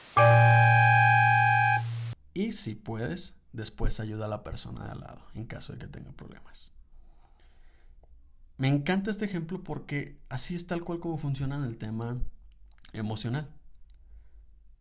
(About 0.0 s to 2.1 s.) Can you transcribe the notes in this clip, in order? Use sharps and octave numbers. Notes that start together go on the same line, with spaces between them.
A#2 D5 G5 G#5